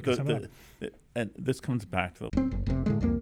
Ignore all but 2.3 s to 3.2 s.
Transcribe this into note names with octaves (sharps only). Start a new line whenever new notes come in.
D1 C4
F#1
F1 C3
A2 D3 G#3
C2 F2 F#3 A#3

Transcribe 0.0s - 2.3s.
the, the, and this comes back to the